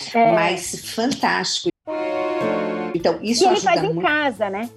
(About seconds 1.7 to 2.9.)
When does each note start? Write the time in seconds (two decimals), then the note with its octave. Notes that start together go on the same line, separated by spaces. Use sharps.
1.88 D#4 F4 F#4 C#5
2.41 F3 A3 D4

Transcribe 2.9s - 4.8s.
Então, isso e ele faz muito. em casa, né?